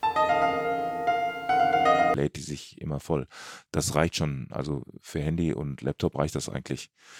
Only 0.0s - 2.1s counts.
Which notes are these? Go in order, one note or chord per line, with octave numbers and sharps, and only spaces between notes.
A5
D#5
F5
F5
F5
F#5
F5
F5
D#5
F5